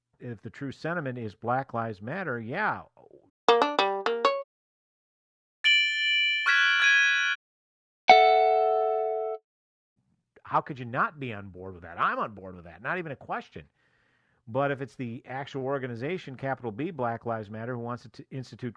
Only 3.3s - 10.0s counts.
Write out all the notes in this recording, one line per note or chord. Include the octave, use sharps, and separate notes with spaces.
A#3
D4
G3
A#3
C#5
A6 D7 F#7 G7
C#6 F6 F#6 G#6 B6 E7
F6 G#6 D#7
A4 E5 F#5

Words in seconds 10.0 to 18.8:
how could you not be on board with that? I'm on board with that. Not even a question. But if it's the actual organization, capital B, Black Lives Matter, who wants to institute